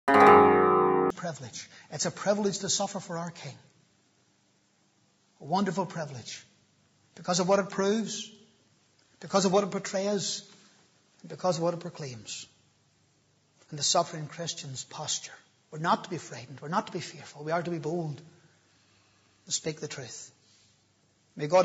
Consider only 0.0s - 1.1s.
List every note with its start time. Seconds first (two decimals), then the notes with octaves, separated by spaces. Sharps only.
0.08 C#3
0.14 G#2
0.20 D#3
0.26 F#2